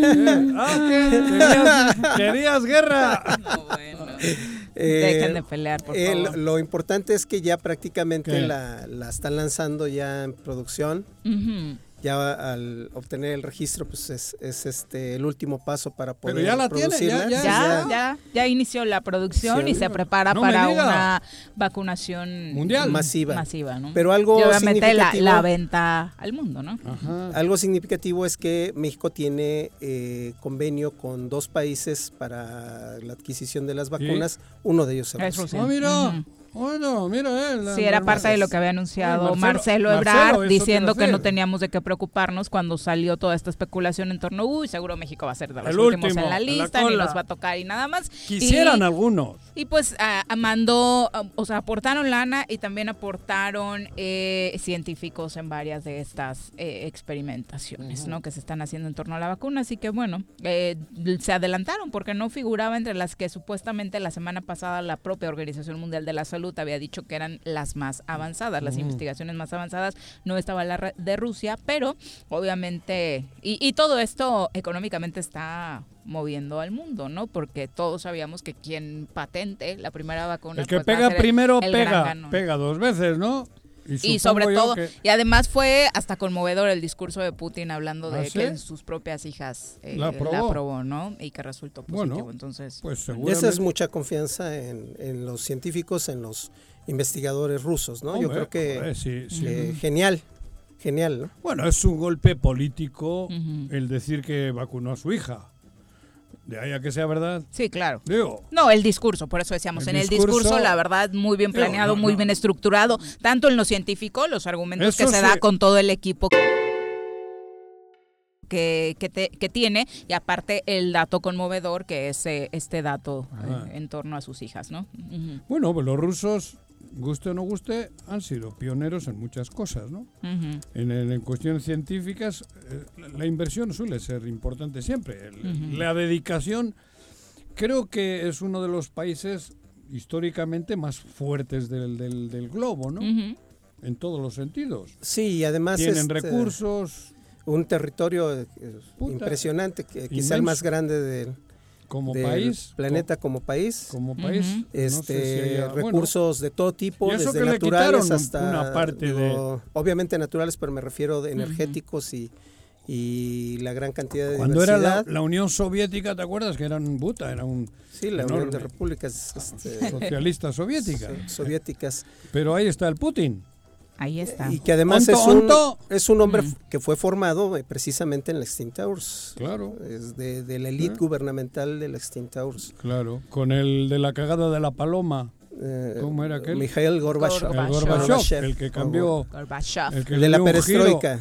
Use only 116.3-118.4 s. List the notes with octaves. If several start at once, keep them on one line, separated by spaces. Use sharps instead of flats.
F#4 A4 C5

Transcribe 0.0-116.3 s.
ah, ¿qué? ¿Querías, guerra? Eh, Dejen de pelear, por favor. Lo importante es que ya prácticamente la, la, están lanzando ya en producción ya al obtener el registro, pues es, es, este el último paso para poder Pero ya la tiene, ya, ya, ya, inició la producción y se prepara para una vacunación mundial masiva. masiva ¿no? Pero algo y obviamente la, la, venta al mundo, ¿no? Algo significativo es que México tiene eh, convenio con dos países para la adquisición de las vacunas, uno de ellos es Rusia. Ah, mira. Bueno, mira, él. Sí, era parte de lo que había anunciado Marcelo, Ebrard, diciendo que no teníamos de qué preocuparnos cuando salió toda esta especulación en torno, uy, seguro México va a ser de los últimos en la lista, ni nos va a tocar y nada más. Quisieran algunos. Y pues mandó, o sea, aportaron lana y también aportaron eh, científicos en varias de estas eh, experimentaciones, ¿no? Que se están haciendo en torno a la vacuna. Así que bueno, eh, se adelantaron porque no figuraba entre las que supuestamente la semana pasada la propia Organización Mundial de la Salud había dicho que eran las más avanzadas, las investigaciones más avanzadas, no estaba la de Rusia, pero obviamente, y, todo esto económicamente está moviendo al mundo, ¿no? Porque todos sabíamos que quien patente la primera vacuna... El que pues, pega primero pega, pega dos veces, ¿no? Y, sobre todo, y además fue hasta conmovedor el discurso de Putin hablando de ¿Ah, que sus propias hijas eh, la, aprobó. ¿no? Y que resultó positivo. Entonces, pues esa es mucha confianza en, los científicos, en los investigadores rusos, ¿no? Yo creo que genial. Genial, ¿no? Bueno, es un golpe político el decir que vacunó a su hija. De ahí a que sea verdad. Sí, claro. no, el discurso, por eso decíamos, en el discurso, la verdad, muy bien planeado, muy bien estructurado, tanto en lo científico, los argumentos que se da con todo el equipo